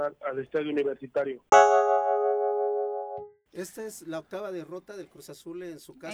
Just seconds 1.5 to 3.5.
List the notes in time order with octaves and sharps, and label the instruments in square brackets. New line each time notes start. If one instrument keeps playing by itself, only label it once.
[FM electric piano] G#4 [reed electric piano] C#5 E5 F#5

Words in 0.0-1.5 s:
al estadio universitario.